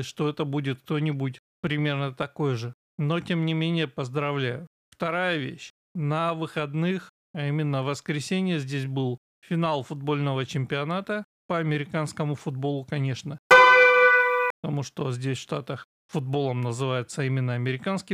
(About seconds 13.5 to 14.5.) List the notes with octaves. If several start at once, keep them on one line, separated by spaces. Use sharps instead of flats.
B4 D6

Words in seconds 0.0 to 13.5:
что это будет кто-нибудь примерно такой же. Но, тем не менее, поздравляю. Вторая вещь. На выходных, а именно в воскресенье, здесь был финал футбольного чемпионата по американскому футболу, конечно,